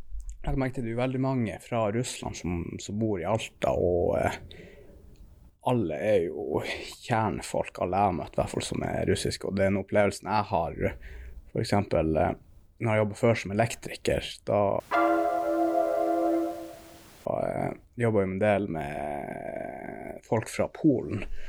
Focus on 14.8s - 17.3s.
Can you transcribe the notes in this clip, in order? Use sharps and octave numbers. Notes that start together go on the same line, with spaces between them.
E4 G#4 C5 D5 E5 F5